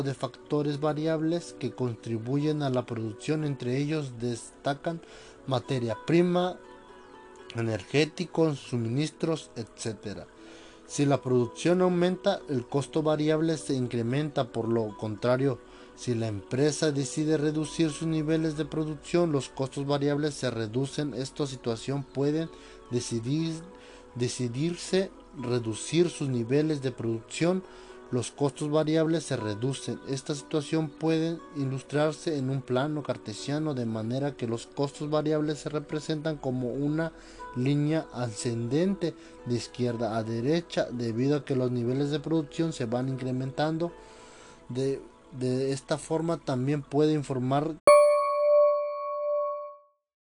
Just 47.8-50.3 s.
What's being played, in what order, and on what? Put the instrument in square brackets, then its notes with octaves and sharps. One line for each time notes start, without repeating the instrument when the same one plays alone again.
[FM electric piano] D5 C#6